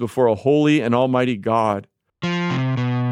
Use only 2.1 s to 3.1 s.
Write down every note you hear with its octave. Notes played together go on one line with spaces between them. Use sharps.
F3
C3
B2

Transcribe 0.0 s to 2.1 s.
before a holy and almighty God.